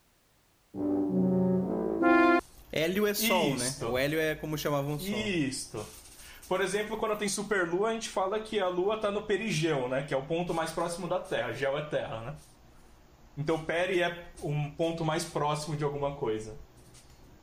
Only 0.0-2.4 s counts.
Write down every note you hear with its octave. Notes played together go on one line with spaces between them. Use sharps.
B1 G2
F#2 C3 F#3
A1
C4 E4 F4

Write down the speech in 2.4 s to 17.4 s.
Hélio é Sol, né? Isto. né? O hélio é como chamavam Sol. Isto. Por exemplo, quando tem superlua, a gente fala que a Lua está no perigeu, né? Que é o ponto mais próximo da Terra. Gel é Terra, né? Então peri é um ponto mais próximo de alguma coisa.